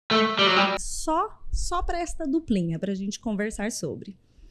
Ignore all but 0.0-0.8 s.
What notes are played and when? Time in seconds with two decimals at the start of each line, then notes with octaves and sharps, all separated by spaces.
0.11 A3
0.39 G3
0.47 F#3
0.56 G3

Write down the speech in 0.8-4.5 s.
Só, só para esta duplinha, para a gente conversar sobre.